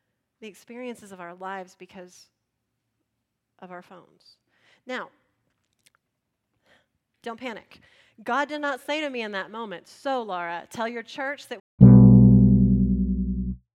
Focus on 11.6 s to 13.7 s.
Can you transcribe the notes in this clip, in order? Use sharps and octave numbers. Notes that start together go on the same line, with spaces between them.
B1 B2 G3